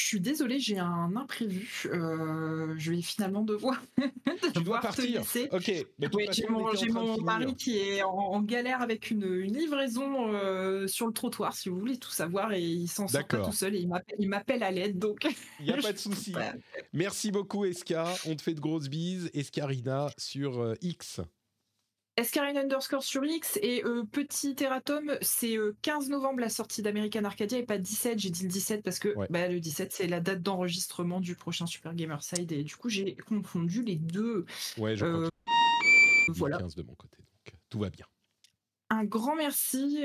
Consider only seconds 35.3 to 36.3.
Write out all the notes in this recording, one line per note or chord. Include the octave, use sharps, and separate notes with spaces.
A#5
D7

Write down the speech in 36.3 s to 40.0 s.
voilà. 15 de mon côté. Donc, euh, tout va bien. Un grand merci,